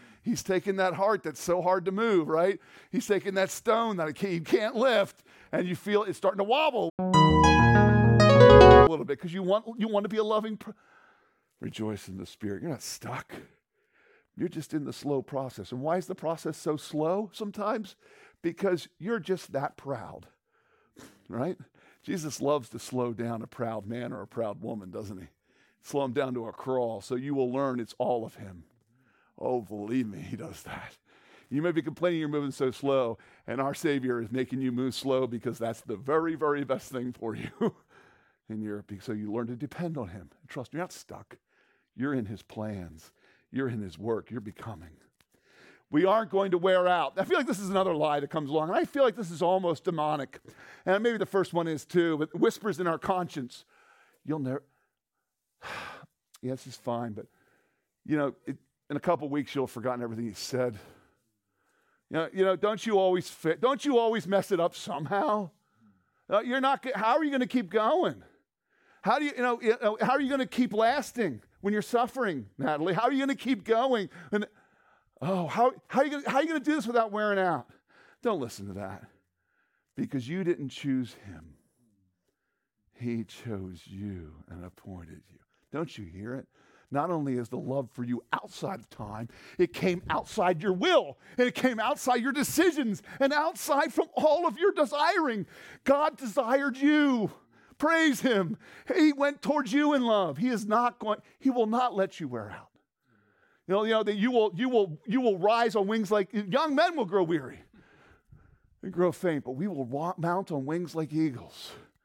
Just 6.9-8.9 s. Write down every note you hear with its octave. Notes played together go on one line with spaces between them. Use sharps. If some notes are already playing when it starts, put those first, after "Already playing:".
F#3
D#3 B5
D#2
D#2 G#5
A#2
G#3
G#3
A#2
G#3 D#5
C#5
B2
B4
C#2 G#4
F#4
G#4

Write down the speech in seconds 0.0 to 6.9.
He's taking that heart that's so hard to move, right? He's taking that stone that you can't lift, and you feel it's starting to wobble